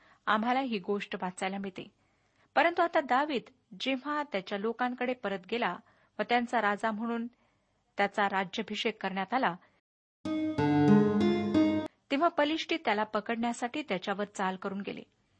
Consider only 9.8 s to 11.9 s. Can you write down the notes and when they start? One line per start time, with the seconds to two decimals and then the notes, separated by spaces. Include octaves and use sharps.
10.25 D#4
10.58 D3
10.88 G#3
11.20 F4
11.54 D#4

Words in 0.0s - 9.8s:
आम्हाला ही गोष्ट वाचायला मिळते. परंतु आता दावीद जेव्हा त्याच्या लोकांकडे परत गेला व त्यांचा राजा म्हणून त्याचा राज्याभिषेक करण्यात आला